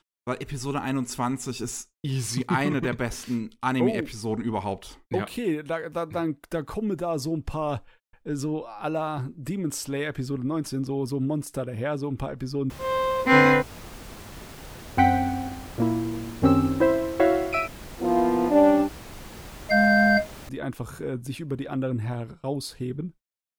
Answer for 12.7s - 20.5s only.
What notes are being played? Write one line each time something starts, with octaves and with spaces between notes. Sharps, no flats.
C5
D3 C4 B4
F#2 C4 F#5 G5 B6
A#2 A#3 E4
F#2 D#3 C4 C#4 G4 E6
E4 C5 E5
E4 F#4 C#5 E5 F5
E5 E6 D7 D#7
F3 A#3 B3 E4 F4
G3 C#4 D4
G#3 F5 G6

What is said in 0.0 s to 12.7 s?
Weil Episode 21 ist easy eine der besten Anime-Episoden überhaupt. Ja. Okay, da, da, dann, da kommen da so ein paar äh, so aller Demon Slayer Episode 19, so, so Monster daher, so ein paar Episoden,